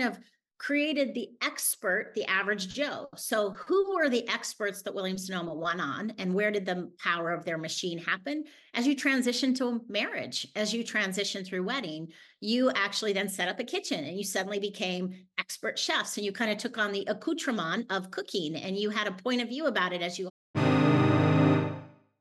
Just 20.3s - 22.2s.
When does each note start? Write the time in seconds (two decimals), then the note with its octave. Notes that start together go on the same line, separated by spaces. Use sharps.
20.54 G#2 C3 D#3 D4 D#6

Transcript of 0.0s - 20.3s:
of created the expert, the average Joe. So, who were the experts that William Sonoma won on, and where did the power of their machine happen? As you transition to marriage, as you transition through wedding, you actually then set up a kitchen and you suddenly became expert chefs and you kind of took on the accoutrement of cooking and you had a point of view about it as you